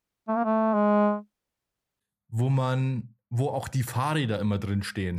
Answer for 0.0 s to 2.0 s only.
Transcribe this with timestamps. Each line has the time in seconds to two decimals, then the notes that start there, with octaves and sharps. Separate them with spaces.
0.28 A3
0.36 A#3
0.45 A3
0.74 G#3